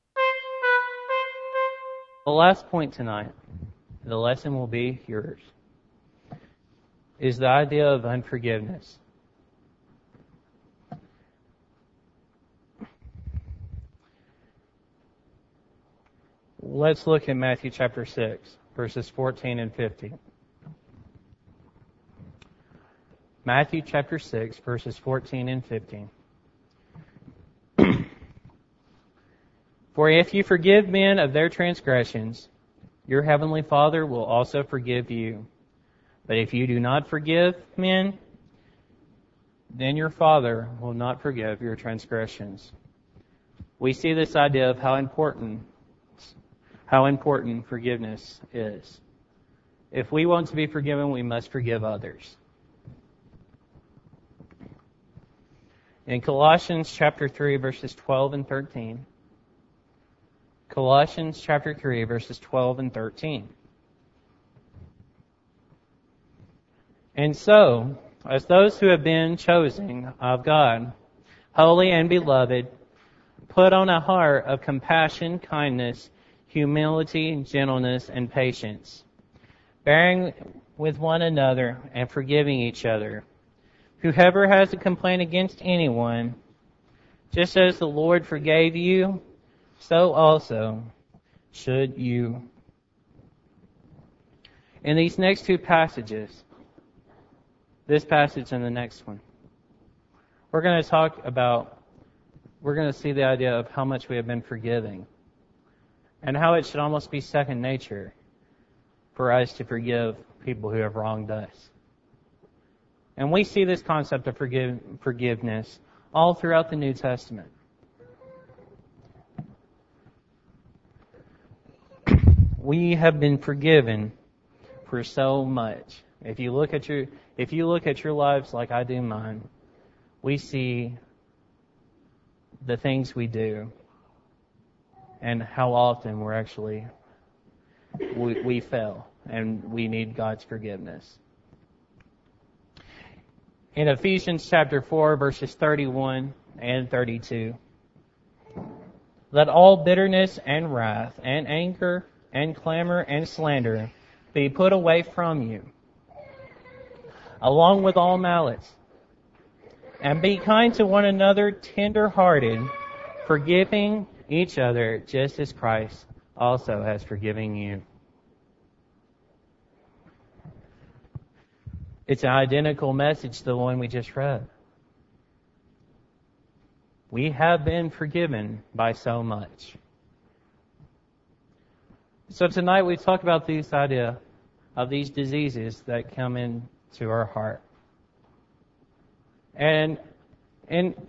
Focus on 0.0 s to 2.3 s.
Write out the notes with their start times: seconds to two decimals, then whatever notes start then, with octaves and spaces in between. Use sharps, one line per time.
0.17 C5
0.63 B4
1.09 C5
1.54 C5